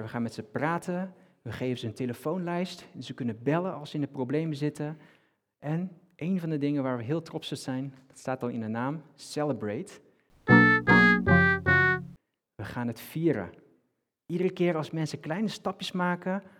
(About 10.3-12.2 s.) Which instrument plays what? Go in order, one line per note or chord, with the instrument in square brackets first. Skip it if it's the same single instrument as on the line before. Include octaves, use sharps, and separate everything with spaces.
[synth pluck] B1 B2 F#3 A#3 D4 [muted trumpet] A4
[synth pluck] B1 B2 F#3 A#3 D4 [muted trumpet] G#4
[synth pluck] F#2 C#3 F3 [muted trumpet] G4
[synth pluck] F#2 C#3 F3 [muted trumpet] F#4